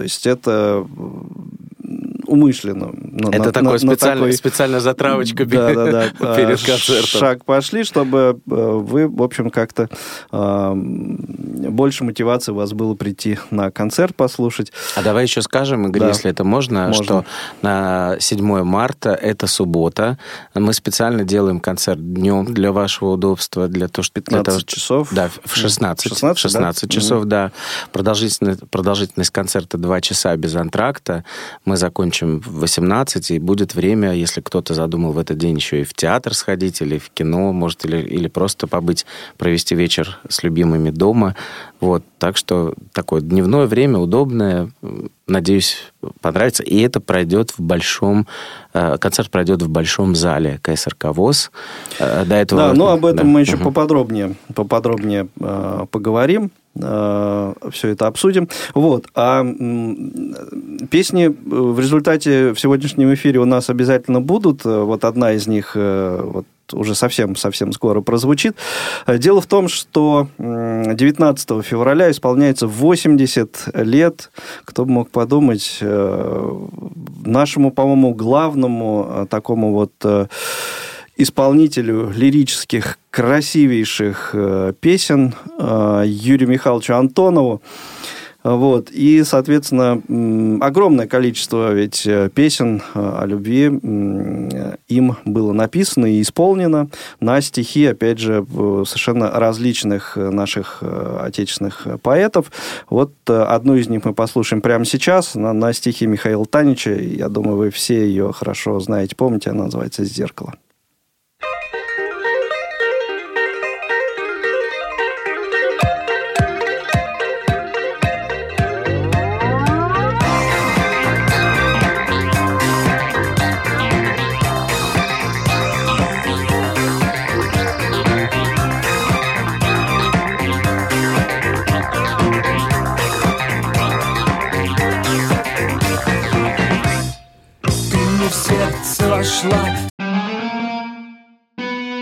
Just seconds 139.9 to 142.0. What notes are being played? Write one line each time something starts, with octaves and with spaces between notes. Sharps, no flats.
G3
G#3
A3
A#3
A#3
B3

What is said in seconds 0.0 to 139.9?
есть это умышленно. Это на, такой на, специальный, такой... специальная затравочка да, да, да, перед концертом. Шаг пошли, чтобы э, вы, в общем, как-то э, больше мотивации у вас было прийти на концерт послушать. А давай еще скажем, Игорь, да. если это можно, можно, что на 7 марта, это суббота, мы специально делаем концерт днем для вашего удобства, для того, чтобы... 15 того, часов? Да, в 16. 16, 16 да? часов, mm-hmm. да. Продолжительность, продолжительность концерта 2 часа без антракта. Мы закончим в 18, и будет время, если кто-то задумал в этот день еще и в театр сходить, или в кино, может, или, или просто побыть, провести вечер с любимыми дома. Вот, так что такое дневное время удобное, надеюсь, понравится. И это пройдет в большом... Э, концерт пройдет в большом зале КСРК ВОЗ. Э, до этого... Да, ну об этом да. мы еще угу. поподробнее, поподробнее э, поговорим все это обсудим. Вот. А песни в результате в сегодняшнем эфире у нас обязательно будут. Вот одна из них вот, уже совсем-совсем скоро прозвучит. Дело в том, что 19 февраля исполняется 80 лет, кто бы мог подумать, э, нашему, по-моему, главному э, такому вот э, исполнителю лирических красивейших песен Юрию Михайловичу Антонову. Вот. И, соответственно, огромное количество ведь э, песен э, о любви им было написано и исполнено на стихи, опять же, совершенно различных наших э, отечественных поэтов. Вот одну из них мы послушаем прямо сейчас на, на стихи Михаила Танича. Я думаю, вы все ее хорошо знаете, помните, она называется «Зеркало». Вошла,